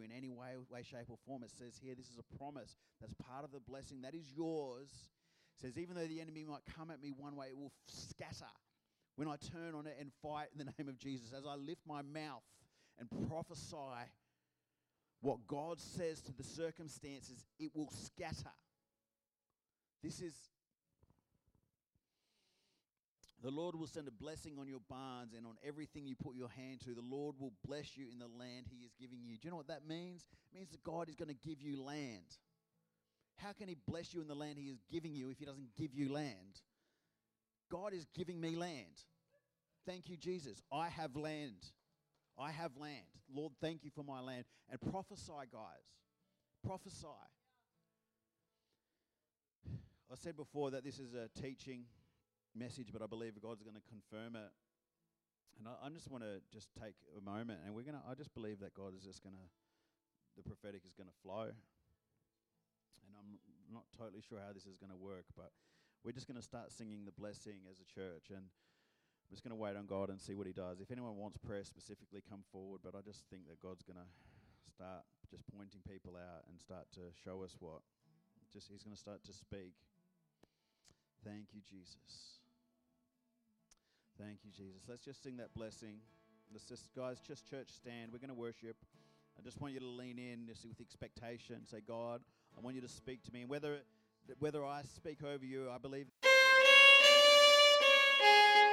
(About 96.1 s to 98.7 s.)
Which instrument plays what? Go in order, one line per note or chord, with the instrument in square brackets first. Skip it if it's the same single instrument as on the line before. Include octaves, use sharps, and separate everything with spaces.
[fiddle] C5
C#5
D5
C#5
G#4